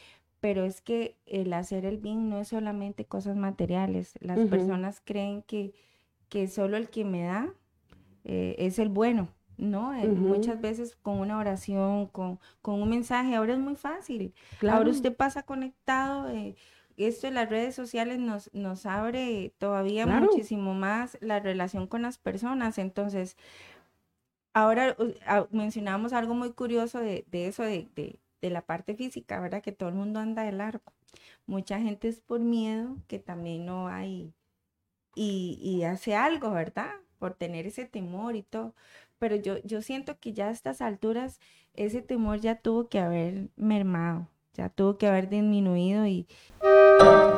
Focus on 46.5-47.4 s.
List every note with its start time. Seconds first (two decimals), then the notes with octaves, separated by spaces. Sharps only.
46.63 G4 D#5
47.00 D#4 D5 E5 G5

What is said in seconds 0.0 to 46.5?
pero es que el hacer el bien no es solamente cosas materiales. Las personas creen que, que solo el que me da eh, es el bueno, ¿no? Eh, muchas veces con una oración, con, con, un mensaje, ahora es muy fácil. Ahora usted pasa conectado. Eh, esto de las redes sociales nos, nos abre todavía muchísimo más la relación con las personas. Entonces, ahora ah, mencionamos algo muy curioso de, eso, de, de, la parte física, ¿verdad? Que todo el mundo anda de largo. Mucha gente es por miedo que también no hay y, y hace algo, ¿verdad? Por tener ese temor y todo. Pero yo, yo siento que ya a estas alturas ese temor ya tuvo que haber mermado, ya tuvo que haber disminuido y,